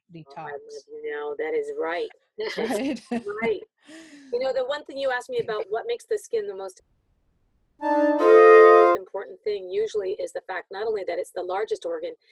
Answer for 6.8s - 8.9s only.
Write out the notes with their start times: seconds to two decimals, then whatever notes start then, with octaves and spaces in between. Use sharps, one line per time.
7.82 D4 D#4 A5
8.20 F4 A4 C5 D#5 F5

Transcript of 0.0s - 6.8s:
detox. Oh, I you now. That is right. Right. right. You know, the one thing you asked me about what makes the skin the most